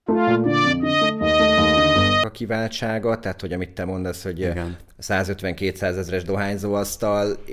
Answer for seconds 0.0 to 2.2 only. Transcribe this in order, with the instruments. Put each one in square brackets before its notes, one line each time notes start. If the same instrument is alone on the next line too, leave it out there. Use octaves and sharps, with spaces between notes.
[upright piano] A3 [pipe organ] F4
[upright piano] A#2
[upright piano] D3 [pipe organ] D5
[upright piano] F2
[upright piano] D3 [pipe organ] D#5
[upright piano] A3
[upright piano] D#2 [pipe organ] D#5
[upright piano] A3
D#2
D3
G1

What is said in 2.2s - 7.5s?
a kiváltsága, tehát hogy amit te mondasz, hogy 150-200 ezeres dohányzóasztal,